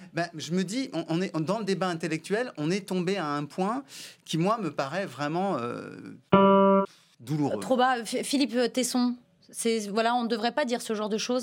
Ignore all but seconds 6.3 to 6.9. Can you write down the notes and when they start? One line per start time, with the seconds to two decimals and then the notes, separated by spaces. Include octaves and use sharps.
6.33 G3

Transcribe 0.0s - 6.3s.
Ben, je me dis, on, est dans le débat intellectuel, on est tombé à un point qui, moi, me paraît vraiment euh,